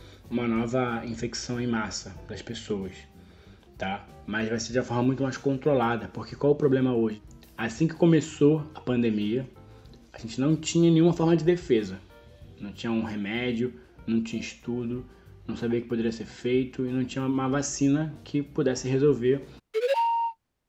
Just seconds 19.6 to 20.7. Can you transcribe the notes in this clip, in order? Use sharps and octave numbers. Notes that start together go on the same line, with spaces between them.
A4
B4
C#5
A#5